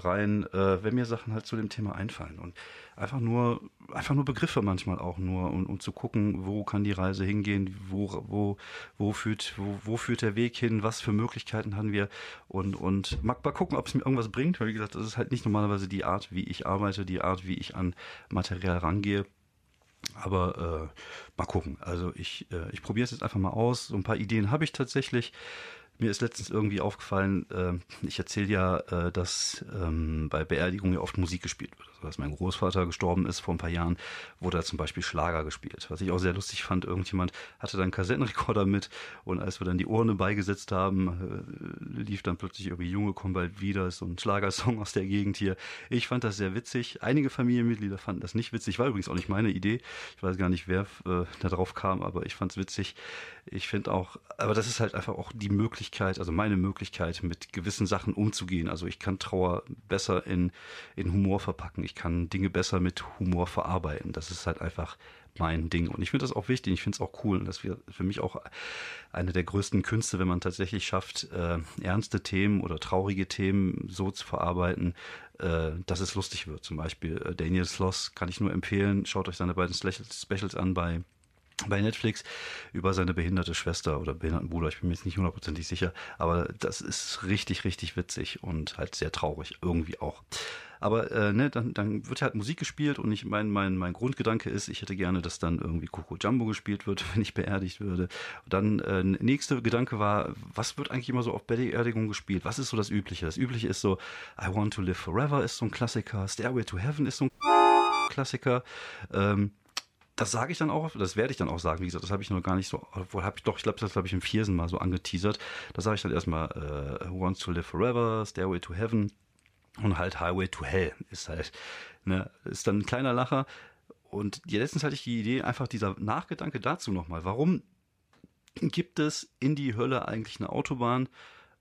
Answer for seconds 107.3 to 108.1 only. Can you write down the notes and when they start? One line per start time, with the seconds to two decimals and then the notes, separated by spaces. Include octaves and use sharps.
107.41 D6
107.45 D4 F4 G#4 D#6
107.92 D6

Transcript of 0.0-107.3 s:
rein, äh, wenn mir Sachen halt zu dem Thema einfallen und einfach nur einfach nur Begriffe manchmal auch nur, um, um zu gucken, wo kann die Reise hingehen, wo wo wo führt wo, wo führt der Weg hin, was für Möglichkeiten haben wir und und mag mal gucken, ob es mir irgendwas bringt, weil wie gesagt, das ist halt nicht normalerweise die Art, wie ich arbeite arbeite, die Art, wie ich an Material rangehe. Aber äh, mal gucken. Also ich, äh, ich probiere es jetzt einfach mal aus. So ein paar Ideen habe ich tatsächlich. Mir ist letztens irgendwie aufgefallen, äh, ich erzähle ja, äh, dass ähm, bei Beerdigungen ja oft Musik gespielt wird. Also als mein Großvater gestorben ist vor ein paar Jahren, wurde da zum Beispiel Schlager gespielt. Was ich auch sehr lustig fand, irgendjemand hatte dann einen Kassettenrekorder mit und als wir dann die Urne beigesetzt haben, äh, lief dann plötzlich irgendwie Junge kommen bald wieder, so ein Schlagersong aus der Gegend hier. Ich fand das sehr witzig. Einige Familienmitglieder fanden das nicht witzig. War übrigens auch nicht meine Idee. Ich weiß gar nicht, wer äh, da drauf kam, aber ich fand es witzig. Ich finde auch, aber das ist halt einfach auch die Möglichkeit, Möglichkeit, also meine Möglichkeit, mit gewissen Sachen umzugehen. Also ich kann Trauer besser in, in Humor verpacken. Ich kann Dinge besser mit Humor verarbeiten. Das ist halt einfach mein Ding. Und ich finde das auch wichtig. Ich finde es auch cool. Und das wäre für mich auch eine der größten Künste, wenn man tatsächlich schafft, äh, ernste Themen oder traurige Themen so zu verarbeiten, äh, dass es lustig wird. Zum Beispiel äh, Daniel Sloss kann ich nur empfehlen. Schaut euch seine beiden Specials an bei bei Netflix über seine behinderte Schwester oder behinderten Bruder, ich bin mir jetzt nicht hundertprozentig sicher, aber das ist richtig, richtig witzig und halt sehr traurig, irgendwie auch. Aber äh, ne, dann, dann wird halt Musik gespielt und ich mein, mein, mein Grundgedanke ist, ich hätte gerne, dass dann irgendwie Coco Jumbo gespielt wird, wenn ich beerdigt würde. Und dann äh, nächste Gedanke war, was wird eigentlich immer so auf Beerdigung gespielt? Was ist so das Übliche? Das Übliche ist so, I Want to Live Forever ist so ein Klassiker, Stairway to Heaven ist so ein